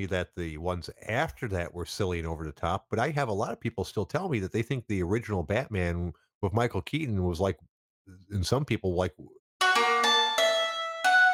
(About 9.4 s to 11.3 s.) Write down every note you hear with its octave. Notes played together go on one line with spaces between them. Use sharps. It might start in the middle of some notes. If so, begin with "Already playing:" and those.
F#4
A#3
A5
E5
F#5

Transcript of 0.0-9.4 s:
me that the ones after that were silly and over the top, but I have a lot of people still tell me that they think the original Batman with Michael Keaton was like, in some people, like